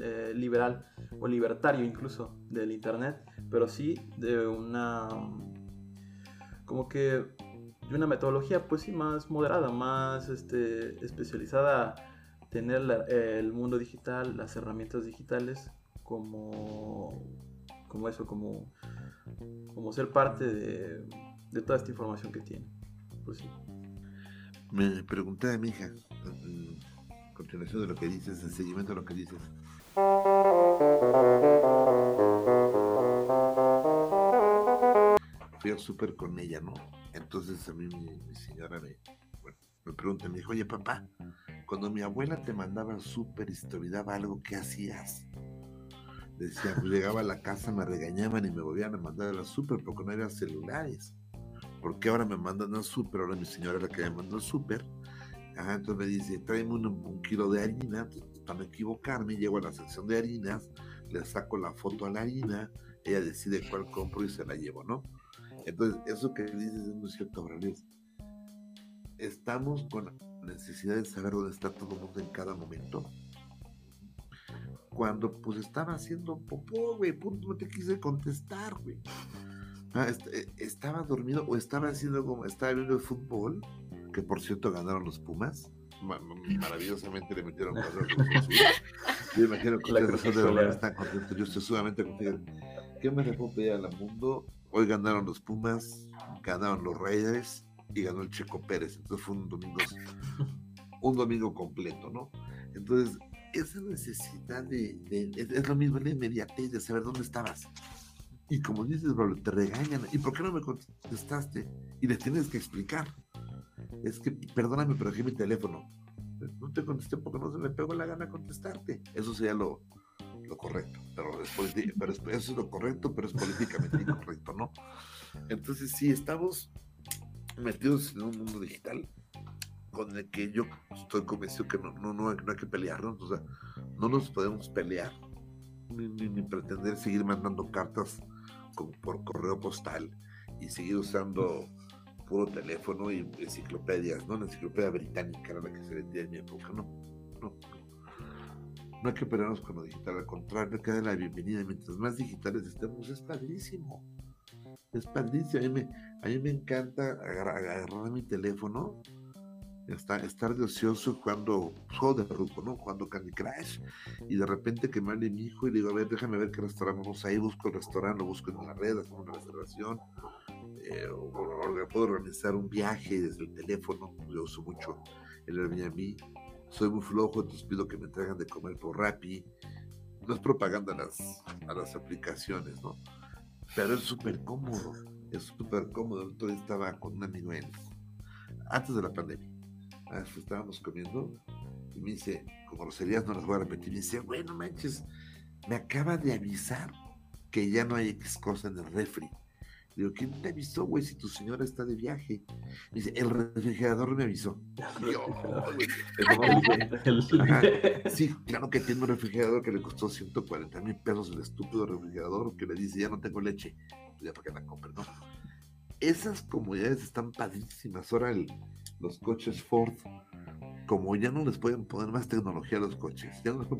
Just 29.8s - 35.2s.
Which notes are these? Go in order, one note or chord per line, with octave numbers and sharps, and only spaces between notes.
G3
G3
G3
F3
D3
B2
C3
B2
D3
C3
C3
B2
G#2
B2
G#2
C3
B2
C3
C3
D#3
G3
B3
G#3
B3
B3
G#3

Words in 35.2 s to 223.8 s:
fui al súper con ella, ¿no? Entonces a mí mi, señora me, bueno, me pregunta, me dijo, oye papá, cuando mi abuela te mandaba al súper y te olvidaba algo, ¿qué hacías? Decía, pues llegaba a la casa, me regañaban y me volvían a mandar al súper porque no eran celulares. Porque ahora me mandan al súper, ahora mi señora es la que me manda al súper. Entonces me dice, tráeme un, kilo de harina, para no equivocarme, llego a la sección de harinas, le saco la foto a la harina, ella decide cuál compro y se la llevo, ¿no? Entonces, eso que dices es muy cierto, Aurelio estamos con necesidad de saber dónde está todo el mundo en cada momento. Cuando pues estaba haciendo popó, güey, punto, no te quise contestar, güey. Ah, eh, estaba dormido o estaba haciendo como, estaba viendo el fútbol, que por cierto ganaron los Pumas. maravillosamente le metieron cuatro Yo imagino que la de está contento. Yo estoy sumamente contento. ¿Qué me le puedo pedir al mundo? Hoy ganaron los Pumas, ganaron los Reyes y ganó el Checo Pérez. Entonces fue un domingo, un domingo completo, ¿no? Entonces, esa necesidad de, es, lo mismo, la inmediatez de saber dónde estabas. Y como dices, bro, te regañan. ¿Y por qué no me contestaste? Y les tienes que explicar. Es que, perdóname, pero aquí mi teléfono. No te contesté porque no se me pegó la gana contestarte. Eso sería lo, lo correcto. Pero, es pero eso es lo correcto, pero es políticamente incorrecto, ¿no? Entonces, sí, estamos metidos en un mundo digital con el que yo estoy convencido que no, no, no, hay que pelearnos, o sea, no nos podemos pelear, ni, pretender seguir mandando cartas por correo postal y seguir usando puro teléfono y enciclopedias, ¿no? La enciclopedia británica era la que se vendía en mi época, no, no. No hay que pelearnos con lo digital, al contrario, hay que la bienvenida. Mientras más digitales estemos, es padrísimo. Es padrísimo. A mí me, a mí me encanta agarrar, mi teléfono, estar, estar de ocioso cuando juego de ruco, ¿no? Cuando Candy Crush, y de repente que me hable mi hijo y digo, a ver, déjame ver qué restaurante vamos ahí, busco el restaurante, lo busco en la red, hago una reservación, eh, o, puedo organizar un viaje desde el teléfono, yo uso mucho el Airbnb, soy muy flojo, entonces pido que me traigan de comer por Rappi, no es propaganda a las, a las aplicaciones, ¿no? pero es súper cómodo, es súper cómodo. El estaba con un amigo antes de la pandemia, ah, estábamos comiendo y me dice, con groserías no las voy a repetir, me dice, bueno manches, me acaba de avisar que ya no hay X cosa en el refri. Digo, ¿quién te avisó, güey, si tu señora está de viaje? Me dice, el refrigerador me avisó. sí, claro que tiene un refrigerador que le costó 140 mil pesos el estúpido refrigerador que le dice, ya no tengo leche. Pues ya para que la compre, ¿no? Esas comodidades están padrísimas. Ahora los coches Ford, como ya no les pueden poner más tecnología a los coches, ya no les pueden